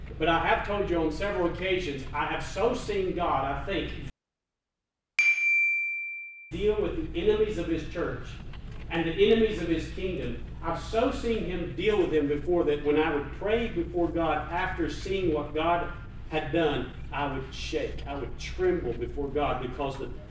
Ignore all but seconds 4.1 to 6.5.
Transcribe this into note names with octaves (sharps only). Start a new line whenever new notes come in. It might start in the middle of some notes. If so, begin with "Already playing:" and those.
D7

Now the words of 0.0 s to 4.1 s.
But I have told you on several occasions, I have so seen God, I think,